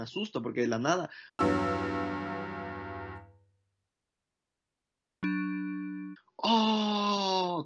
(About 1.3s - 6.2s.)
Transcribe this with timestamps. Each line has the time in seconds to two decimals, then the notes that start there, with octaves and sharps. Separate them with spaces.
1.39 E2 G2 F#3 E6
5.23 F#3 D4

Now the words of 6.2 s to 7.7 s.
¡oh!